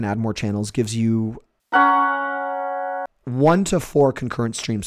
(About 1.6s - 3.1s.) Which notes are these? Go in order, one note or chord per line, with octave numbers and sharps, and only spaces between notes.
C#4 F#5 A#5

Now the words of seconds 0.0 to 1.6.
add more channels gives you